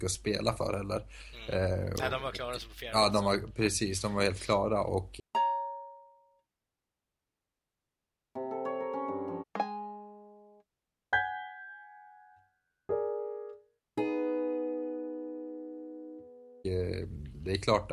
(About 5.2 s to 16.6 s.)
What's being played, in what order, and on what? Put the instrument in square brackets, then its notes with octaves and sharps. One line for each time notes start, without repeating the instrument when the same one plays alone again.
[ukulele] C#5 A#5
[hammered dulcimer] C3
A4
C#5
A#4
C#4
G2
F3
[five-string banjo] G#3 G#5
[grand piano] F#5 G#5 G6 G#6 B6
G#4 A#4 D5
[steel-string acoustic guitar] B3 G#4 [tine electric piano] D#4